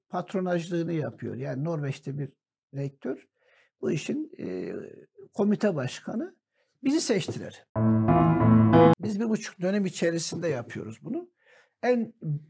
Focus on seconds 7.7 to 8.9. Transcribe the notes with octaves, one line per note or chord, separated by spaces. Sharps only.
A2
E3 B3 F4
A2
E3 B3 F4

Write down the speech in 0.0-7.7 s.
patronajlığını yapıyor. Yani Norveç'te bir rektör bu işin e, komite başkanı bizi seçtiler.